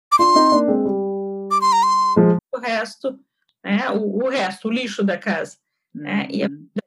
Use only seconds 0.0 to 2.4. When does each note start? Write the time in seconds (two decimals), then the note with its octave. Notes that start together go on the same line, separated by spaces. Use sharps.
0.12 D6
0.19 D4 F4 C6
0.35 C4 D#4
0.52 A#3 D4
0.68 G#3 C4
0.86 G3
1.51 D6
1.61 C6
1.72 A#5
1.83 C6
2.16 F3 G#3